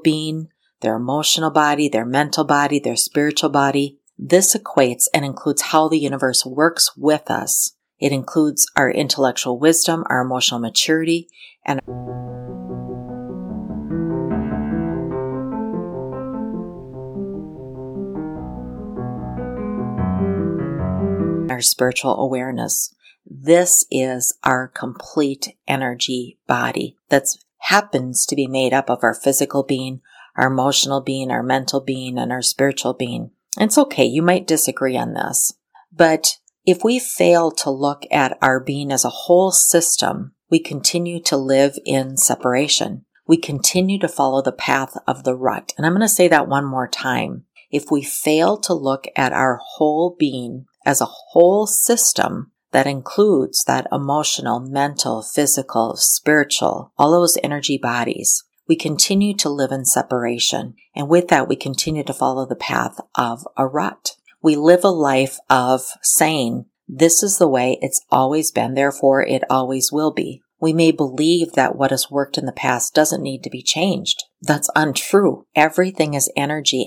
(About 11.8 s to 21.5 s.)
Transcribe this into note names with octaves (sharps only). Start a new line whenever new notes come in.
B2
B2
B3
F#3
B2
B2
B3
F#3
D2
D2
E3
C3
D2
D2
E3
C3
C3
C4
A3
F3
C3
C4
A3
F3
C3
C3
G3
D#3
C3
C3
G3
D#3
B1
B3
G#3
B2
B1
B3
G#3
B2
F#2
G3
E3
C#3
F#2
G3
E3